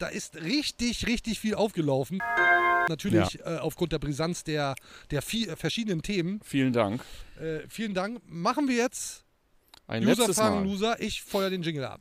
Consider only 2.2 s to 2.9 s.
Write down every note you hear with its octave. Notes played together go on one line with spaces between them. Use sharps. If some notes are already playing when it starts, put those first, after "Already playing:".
Already playing: A#3 G#4
F4 C5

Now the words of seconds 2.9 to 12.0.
Natürlich äh, aufgrund der Brisanz der, der vi- äh, verschiedenen Themen. Vielen Dank. Äh, vielen Dank. Machen wir jetzt Ein User letztes fragen Mal. Loser. Ich feuer den Jingle ab.